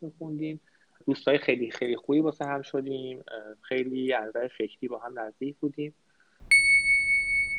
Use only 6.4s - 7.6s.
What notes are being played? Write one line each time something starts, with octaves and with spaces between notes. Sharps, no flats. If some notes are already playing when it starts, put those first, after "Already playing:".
C#7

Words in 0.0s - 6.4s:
میخوندیم. دوستای خیلی خیلی خوبی واسه هم شدیم. خیلی از نظر فکری با هم نزدیک بودیم.